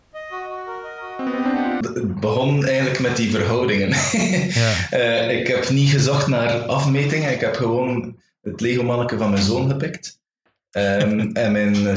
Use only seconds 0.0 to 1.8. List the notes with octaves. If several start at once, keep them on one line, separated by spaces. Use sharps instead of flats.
D#5
F#4
F#4
A#4
D#5
F#4
C4 D#5
B3
C4
G4
C4 D4
F#5
F4